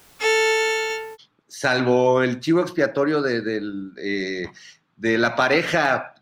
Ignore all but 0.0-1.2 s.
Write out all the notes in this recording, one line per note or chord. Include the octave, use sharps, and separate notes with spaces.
A4 F6